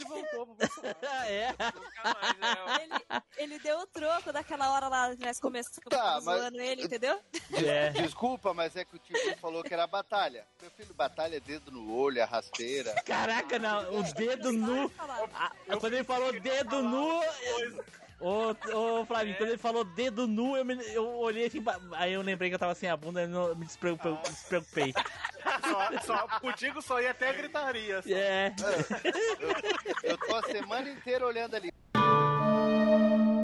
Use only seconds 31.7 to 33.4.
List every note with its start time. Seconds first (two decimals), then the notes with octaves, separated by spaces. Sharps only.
31.95 D3 D4 B4
32.41 A3 D#5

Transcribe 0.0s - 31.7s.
voltou pro personagem. é. Ele, ele deu o troco daquela hora lá que nós começamos Tá, mas- zoando ele, entendeu? É. Desculpa, mas é que o tio falou que era batalha. Meu filho, batalha é dedo no olho, é rasteira. Caraca, não, o dedo nu. Ah, quando ele falou dedo nu. Ô, ô Flavinho, quando ele falou dedo nu, eu, me- eu olhei assim, aí eu lembrei que eu tava sem a bunda e não- me despreocupei. Ah. despreocupei. Só, só, contigo só ia até gritaria. só. É. Eu tô a semana inteira olhando ali,